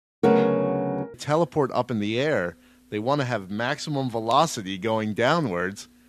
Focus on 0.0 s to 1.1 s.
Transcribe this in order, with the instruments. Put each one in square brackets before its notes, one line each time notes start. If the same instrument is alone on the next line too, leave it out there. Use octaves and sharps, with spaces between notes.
[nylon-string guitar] D2 C#3 F#3 B3 F#4 [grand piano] A#4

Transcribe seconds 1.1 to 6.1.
teleport up in the air, they want to have maximum velocity going downwards